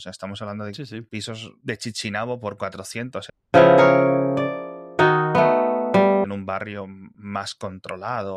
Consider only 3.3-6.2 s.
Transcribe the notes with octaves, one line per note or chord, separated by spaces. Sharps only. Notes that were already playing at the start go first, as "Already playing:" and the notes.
C#3 F3 B3 E4
G#4 A#4 C#5
D5
D#3 D#4 F#4
A3 B3
G3